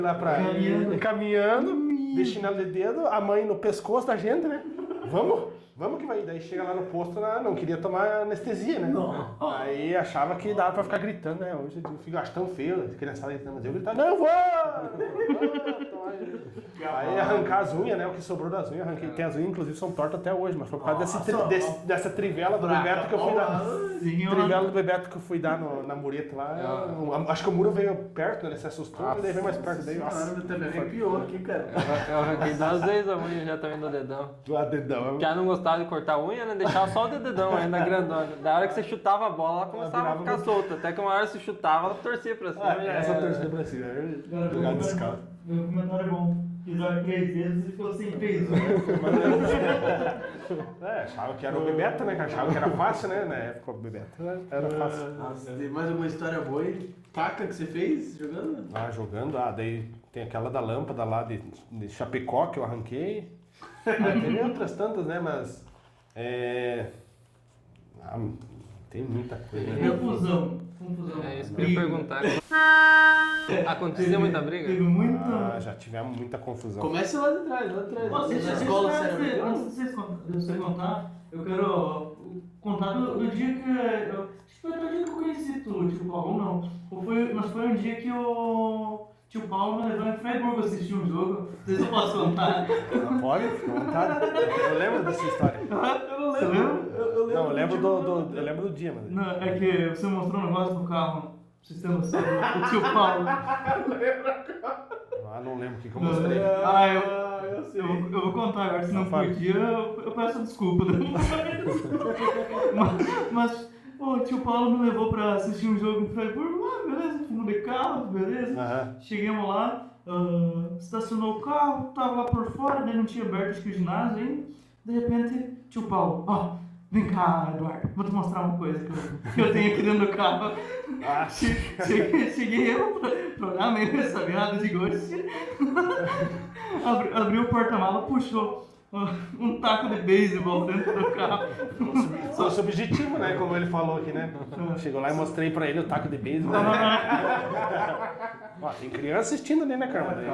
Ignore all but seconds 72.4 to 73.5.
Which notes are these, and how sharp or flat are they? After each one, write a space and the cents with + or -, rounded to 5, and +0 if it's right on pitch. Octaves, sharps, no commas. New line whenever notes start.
D#4 +15